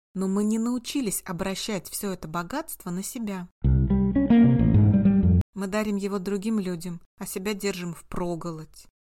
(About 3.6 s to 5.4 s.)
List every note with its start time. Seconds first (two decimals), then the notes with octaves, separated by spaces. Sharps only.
3.64 C2
3.90 G3
4.16 C#4
4.30 A#3
4.44 C3
4.59 A1
4.74 G#2
4.94 G3
5.05 G3
5.23 F2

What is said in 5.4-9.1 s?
Мы дарим его другим людям, а себя держим в проголодь.